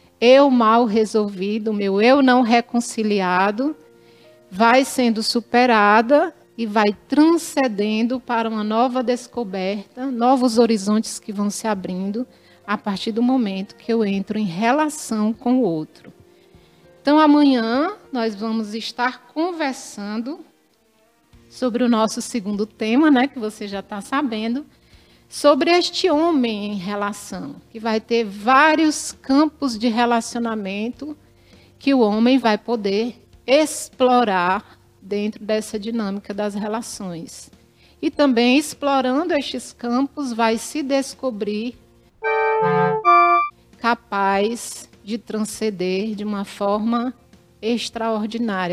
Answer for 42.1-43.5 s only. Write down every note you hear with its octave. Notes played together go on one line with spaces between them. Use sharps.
A4 D5 D#5 G5
D3 F3
F4 D6